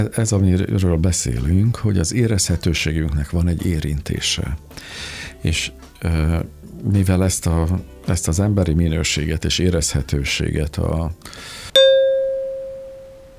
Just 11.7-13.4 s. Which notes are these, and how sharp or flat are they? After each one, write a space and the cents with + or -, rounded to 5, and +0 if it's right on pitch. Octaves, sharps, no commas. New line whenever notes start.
C5 +40